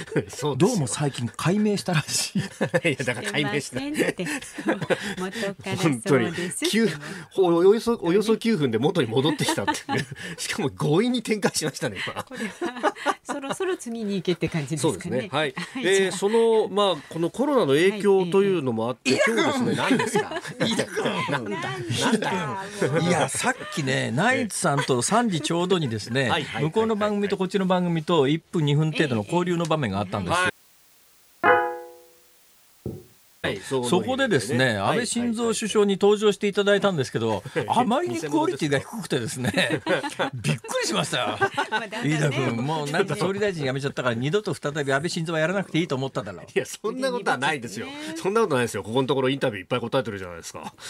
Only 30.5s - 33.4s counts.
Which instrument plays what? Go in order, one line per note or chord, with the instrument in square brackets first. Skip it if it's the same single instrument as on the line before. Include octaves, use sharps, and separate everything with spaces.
[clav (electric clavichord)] F4 G#4 B4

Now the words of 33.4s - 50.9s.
すよ。そこでですね安倍晋三首相に登場していただいたんですけど、 あまりにクオリティが低くてですねびっくりしましたよ。飯田君もうなんか総理大臣辞めちゃったから二度と再び安倍晋三はやらなくていいと思っただろう。いやそんなことはないですよ。そんなことないですよ。ここのところインタビューいっぱい答えてるじゃないですか。